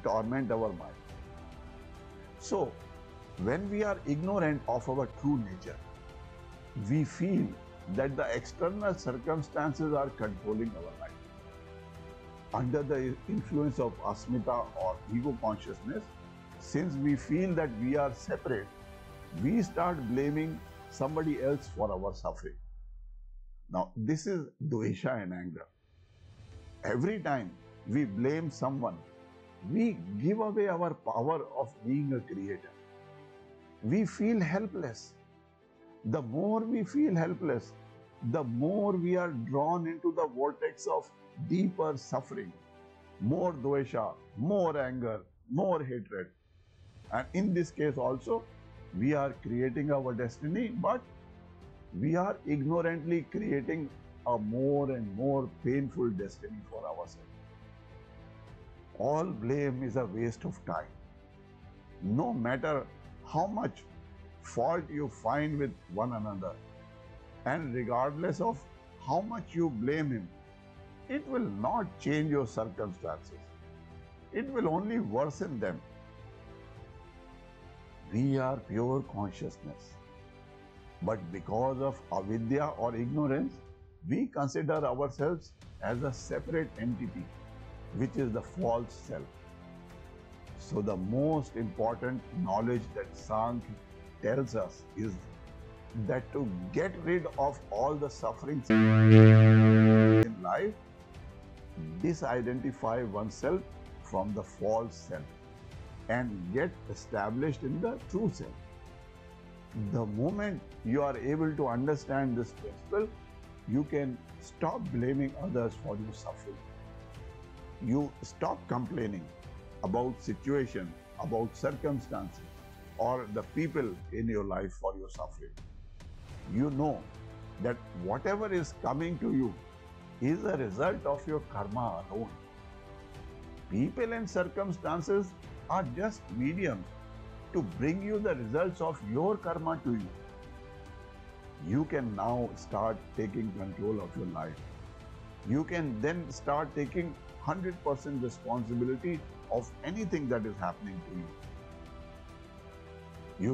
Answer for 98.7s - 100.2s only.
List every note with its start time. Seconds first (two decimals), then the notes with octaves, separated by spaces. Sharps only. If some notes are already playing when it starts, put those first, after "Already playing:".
Already playing: A2
99.11 A2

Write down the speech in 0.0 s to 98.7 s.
torment our mind. So, when we are ignorant of our true nature, we feel that the external circumstances are controlling our life. Under the influence of asmita or ego consciousness, since we feel that we are separate, we start blaming somebody else for our suffering. Now, this is dvesha and anger. Every time we blame someone, we give away our power of being a creator. We feel helpless the more we feel helpless, the more we are drawn into the vortex of deeper suffering, more dvesha, more anger, more hatred. And in this case also, we are creating our destiny, but we are ignorantly creating a more and more painful destiny for ourselves. All blame is a waste of time. No matter how much fault you find with one another. And regardless of how much you blame him, it will not change your circumstances. It will only worsen them. We are pure consciousness. But because of avidya or ignorance, we consider ourselves as a separate entity, which is the false self. So, the most important knowledge that Sankhya tells us is that to get rid of all the sufferings